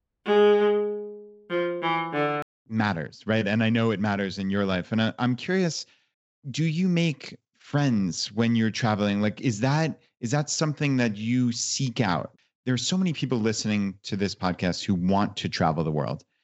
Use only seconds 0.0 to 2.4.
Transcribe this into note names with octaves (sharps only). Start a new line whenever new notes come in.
G#3
F3
E3
D3